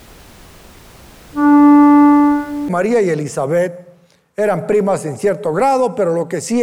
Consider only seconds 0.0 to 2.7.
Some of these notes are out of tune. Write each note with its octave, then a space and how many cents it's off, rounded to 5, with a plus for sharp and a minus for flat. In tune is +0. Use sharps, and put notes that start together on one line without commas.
D4 -15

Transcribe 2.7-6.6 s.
María y Elizabeth eran primas en cierto grado, pero lo que sí